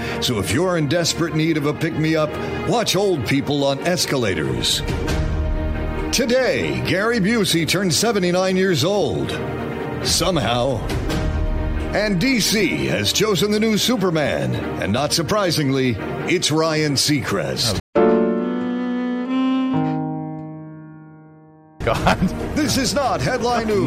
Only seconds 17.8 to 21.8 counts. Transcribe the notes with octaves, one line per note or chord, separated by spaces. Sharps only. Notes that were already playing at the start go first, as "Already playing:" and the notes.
F#3 A3 A#3 D4 F4 A4
B3
C4
D#3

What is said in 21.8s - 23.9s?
Oh, God. This is not headline news.